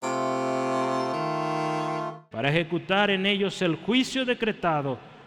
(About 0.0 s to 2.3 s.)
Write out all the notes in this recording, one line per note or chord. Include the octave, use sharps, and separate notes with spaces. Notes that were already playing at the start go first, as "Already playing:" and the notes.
C3 A3 F4
D#3